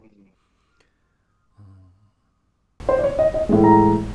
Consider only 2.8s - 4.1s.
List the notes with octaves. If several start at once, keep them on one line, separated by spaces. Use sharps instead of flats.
C5
D5
C#5
D#5
D#5
A2 E3 G#3
A#5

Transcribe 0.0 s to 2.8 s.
ん。うん。